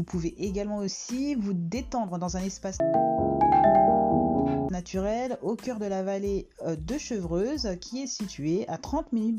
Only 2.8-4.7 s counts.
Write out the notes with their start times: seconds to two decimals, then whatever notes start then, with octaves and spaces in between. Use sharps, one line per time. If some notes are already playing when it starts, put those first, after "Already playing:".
Already playing: C#3 E3 E5
2.94 A#3 G5
3.18 C#2
3.41 D#3 G#5
3.52 G5
3.64 G3 E5
3.75 G5
3.88 A#3
4.11 E2
4.35 C#3